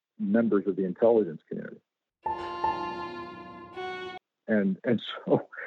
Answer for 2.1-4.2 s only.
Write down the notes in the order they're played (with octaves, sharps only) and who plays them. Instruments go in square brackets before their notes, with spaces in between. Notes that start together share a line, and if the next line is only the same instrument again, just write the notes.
[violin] F4 [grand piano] A5
[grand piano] A5
[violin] F#4